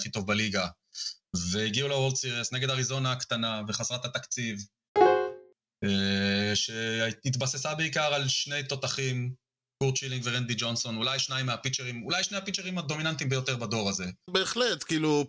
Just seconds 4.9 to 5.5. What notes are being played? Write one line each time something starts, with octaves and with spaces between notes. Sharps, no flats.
F#4 G#4 C5